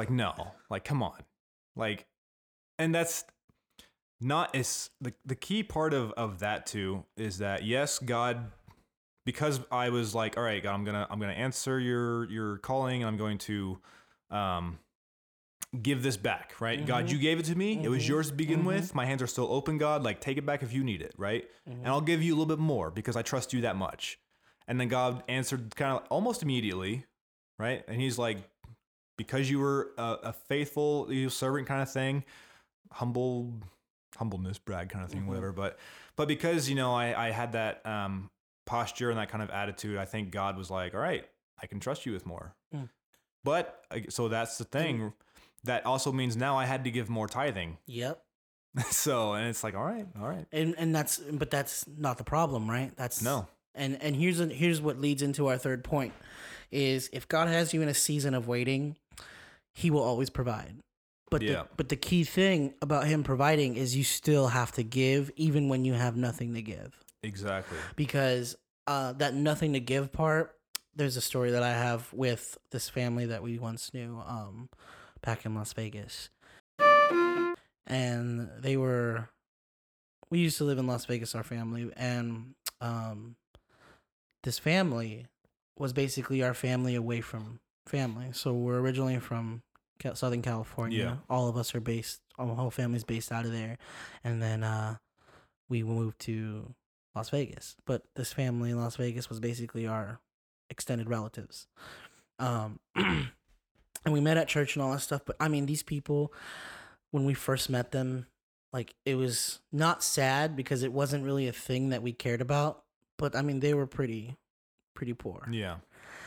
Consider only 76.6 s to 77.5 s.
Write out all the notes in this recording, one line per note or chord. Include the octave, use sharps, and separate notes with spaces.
D5
F4